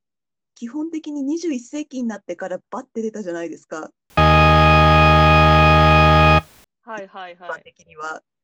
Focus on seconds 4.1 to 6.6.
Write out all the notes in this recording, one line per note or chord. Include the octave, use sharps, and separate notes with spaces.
D#2 D#5 G#5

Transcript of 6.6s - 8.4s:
はいはい一般はい。的には。